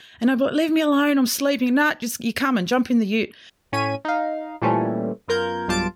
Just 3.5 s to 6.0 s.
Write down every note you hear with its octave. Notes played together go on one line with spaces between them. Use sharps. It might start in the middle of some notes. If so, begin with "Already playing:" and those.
A2 C#4 C#5 G#6 B6 D#7
D#4 F5
A#2 E3 G3 A3 C4 C#4
F#2 B3 F4 A#4 G6 G#6
B1 G2 F4 G4 A5 D7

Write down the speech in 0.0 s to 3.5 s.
And I'd be like, Leave me alone. I'm sleeping. No, just you come and jump in the ute.